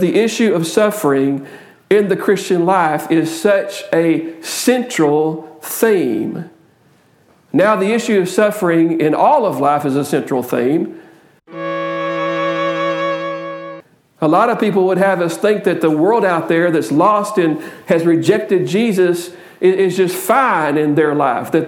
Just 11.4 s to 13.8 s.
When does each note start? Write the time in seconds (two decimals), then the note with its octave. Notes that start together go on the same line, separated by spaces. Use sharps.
11.52 E3 C#5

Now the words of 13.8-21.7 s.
A lot of people would have us think that the world out there that's lost and has rejected Jesus is just fine in their life, that